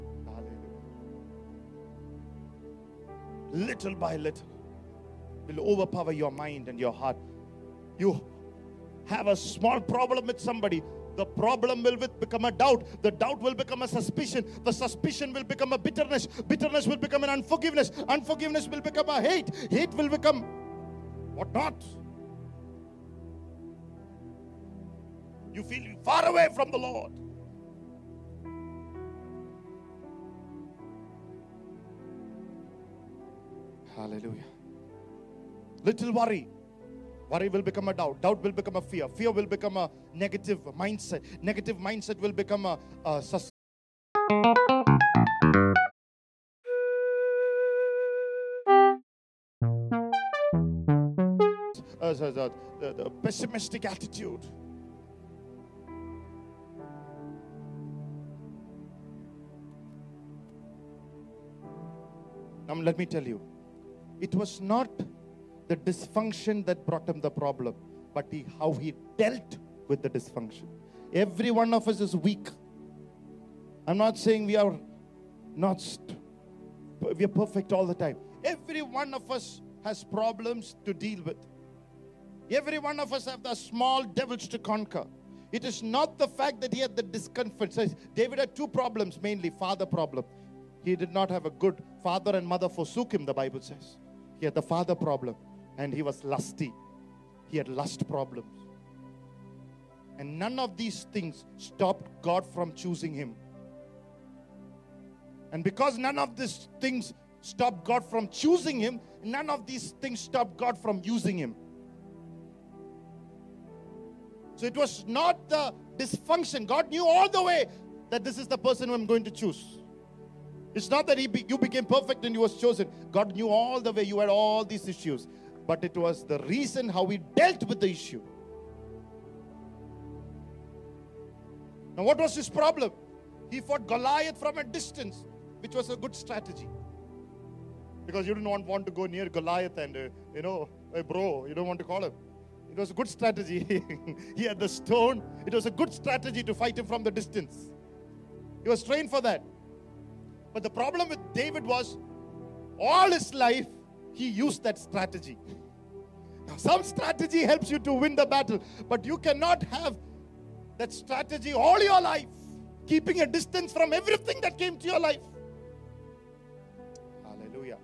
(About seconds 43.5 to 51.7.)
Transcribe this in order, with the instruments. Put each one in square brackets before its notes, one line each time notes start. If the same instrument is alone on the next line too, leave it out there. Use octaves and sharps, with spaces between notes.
[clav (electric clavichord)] G#4
G#3
A#3
B4
C4
C#2
G#5
A#1
A5
D#2
G2
F#5
[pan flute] B4
[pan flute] C4 [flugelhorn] G4
[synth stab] A#2
A#3
G5
D5
E2
D3
F#3
G#4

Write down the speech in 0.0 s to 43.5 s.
Little by little will overpower your mind and your heart. You have a small problem with somebody, the problem will become a doubt. The doubt will become a suspicion. The suspicion will become a bitterness. Bitterness will become an unforgiveness. Unforgiveness will become a hate. Hate will become what not. You feel far away from the Lord. Hallelujah. Little worry Worry will become a doubt. Doubt will become a fear. Fear will become a negative mindset. Negative mindset will become a, a,